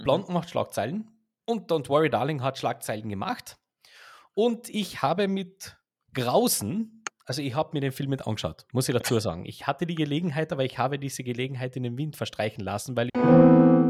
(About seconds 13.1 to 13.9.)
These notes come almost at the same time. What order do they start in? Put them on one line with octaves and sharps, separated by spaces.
B3 A3 E3 C4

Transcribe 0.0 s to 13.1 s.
Blond macht Schlagzeilen und Don't Worry Darling hat Schlagzeilen gemacht. Und ich habe mit Grausen, also ich habe mir den Film mit angeschaut, muss ich dazu sagen. Ich hatte die Gelegenheit, aber ich habe diese Gelegenheit in den Wind verstreichen lassen, weil